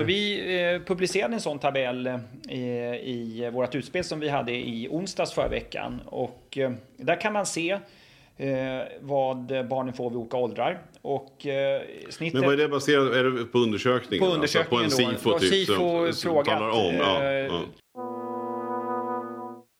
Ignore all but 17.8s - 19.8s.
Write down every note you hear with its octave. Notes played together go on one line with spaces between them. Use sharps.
A#2 B3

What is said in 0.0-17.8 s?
Vi eh, publicerade en sån tabell eh, i, i vårt utspel som vi hade i onsdags förra veckan. Och eh, där kan man se eh, vad barnen får vid olika åldrar. Och, eh, snittet, Men vad är det baserat är det på undersökningen? På undersökningen alltså, på en SIFO, typ, SIFO som, frågat om, ja, ja.